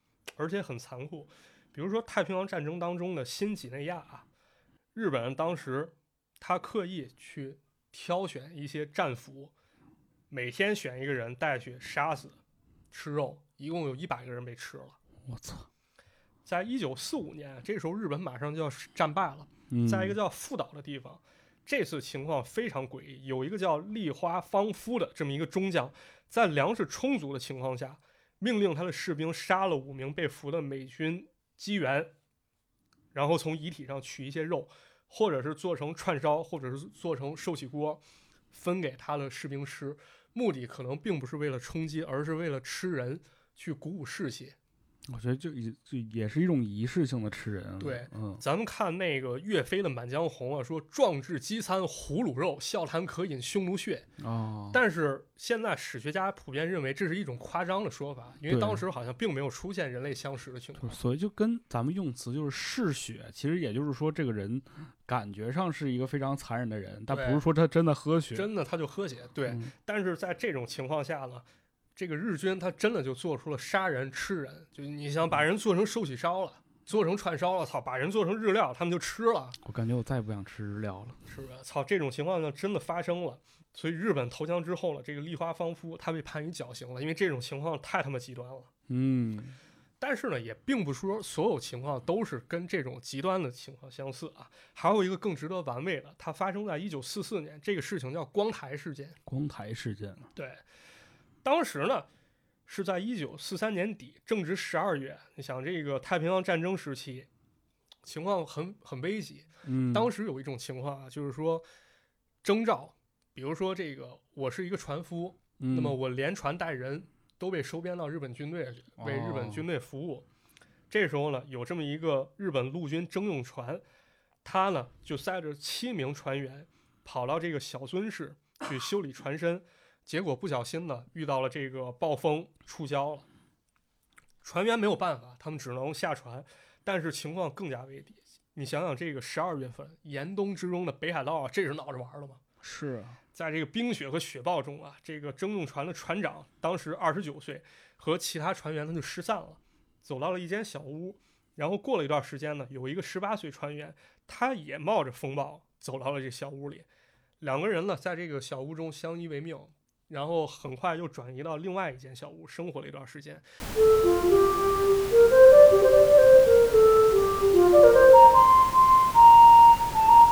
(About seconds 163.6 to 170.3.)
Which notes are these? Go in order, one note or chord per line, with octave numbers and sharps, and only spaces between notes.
A4
F4
G4
A#4
C5
D5
G4
C5
D5
D5
C5
A#4
A4
G4
F4
D5
A#4
C5
A#5
C6
C6
A#5
A5
A#5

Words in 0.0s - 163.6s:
而且很残酷。比如说太平洋战争当中的新几内亚啊，日本人当时他刻意去挑选一些战俘，每天选一个人带去杀死、吃肉，一共有一百个人被吃了。我操，在一九四五年，这时候日本马上就要战败了。嗯，在一个叫富岛的地方，这次情况非常诡异。有一个叫立花芳夫的这么一个中将，在粮食充足的情况下，命令他的士兵杀了五名被俘的美军机员，然后从遗体上取一些肉，或者是做成串烧，或者是做成寿喜锅，分给他的士兵吃。目的可能并不是为了充饥，而是为了吃人，去鼓舞士气。我觉得就也就也是一种仪式性的吃人。对，嗯，咱们看那个岳飞的《满江红》啊，说壮志饥餐胡虏肉，笑谈渴饮匈奴血。哦，但是现在史学家普遍认为这是一种夸张的说法，因为当时好像并没有出现人类相食的情况。所以就跟咱们用词就是嗜血，其实也就是说这个人感觉上是一个非常残忍的人，但不是说他真的喝血。真的他就喝血，对。嗯但是在这种情况下呢，这个日军他真的就做出了杀人吃人，就你想把人做成寿喜烧了，做成串烧了，操，把人做成日料，他们就吃了，我感觉我再也不想吃日料了。是吧？操，这种情况呢真的发生了。所以日本投降之后了，这个立花芳夫他被判以绞刑了，因为这种情况太他妈极端了。嗯，但是呢，也并不是说所有情况都是跟这种极端的情况相似啊。还有一个更值得玩味的，它发生在一九四四年，这个事情叫光台事件。光台事件。对，当时呢是在一九四三年底，正值十二月。你想，这个太平洋战争时期，情况很很危急。嗯，当时有一种情况啊，就是说征召，比如说这个我是一个船夫，嗯那么我连船带人都被收编到日本军队里，为日本哦军队服务。这时候呢，有这么一个日本陆军征用船，他呢就载着七名船员跑到这个小樽市去修理船身，结果不小心呢遇到了这个暴风触礁了。船员没有办法，他们只能下船，但是情况更加危急。你想想，这个十二月份严冬之中的北海道啊，这是闹着玩儿的吗？是啊，在这个冰雪和雪暴中啊，这个征用船的船长当时二十九岁，和其他船员他就失散了，走到了一间小屋。然后过了一段时间呢，有一个十八岁船员，他也冒着风暴走到了这小屋里。两个人呢，在这个小屋中相依为命，然后很快又转移到另外一间小屋生活了一段时间。